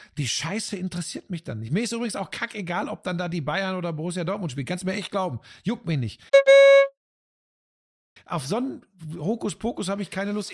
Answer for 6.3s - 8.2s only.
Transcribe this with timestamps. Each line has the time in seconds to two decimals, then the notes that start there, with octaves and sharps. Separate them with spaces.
6.34 C#5
6.47 C#5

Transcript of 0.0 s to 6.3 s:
Die Scheiße interessiert mich dann nicht. Mir ist übrigens auch kackegal, ob dann da die Bayern oder Borussia Dortmund spielt. Kannst mir echt glauben. Juckt mich nicht.